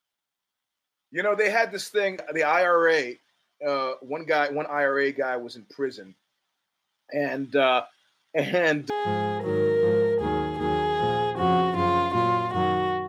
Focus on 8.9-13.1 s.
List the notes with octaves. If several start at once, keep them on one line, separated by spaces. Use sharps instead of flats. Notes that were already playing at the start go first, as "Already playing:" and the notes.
Already playing: G#4
G#2 F3
G#2 D#3 F#3 A#4
G#2 F3
D#2 D#3 F#3 G#4
D#2 D#3 F#3 G#4
A#2 F3
F2 C#3 F3 F#4
F#2 C#3 F3 F4
A#2 F#3 F4
F#2 D#3 F#3 F#4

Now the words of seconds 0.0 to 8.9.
You know, they had this thing, the IRA. Uh, one guy, one IRA guy was in prison, and uh, and